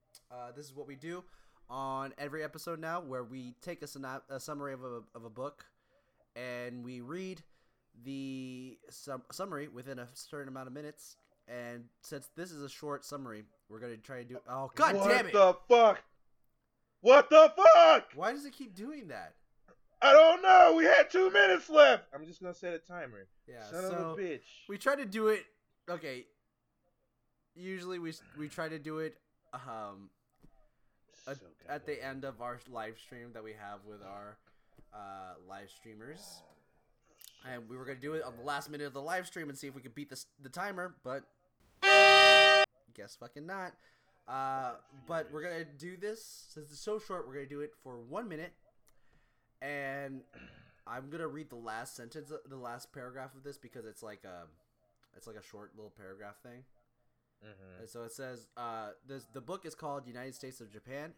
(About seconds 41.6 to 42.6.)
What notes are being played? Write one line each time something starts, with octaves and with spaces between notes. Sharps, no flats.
G4 D#5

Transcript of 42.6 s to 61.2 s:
guess fucking not. Uh, but we're gonna do this since it's so short. We're gonna do it for one minute, and I'm gonna read the last sentence, the last paragraph of this because it's like a, it's like a short little paragraph thing. Mm-hmm. So it says, uh, this, the book is called United States of Japan.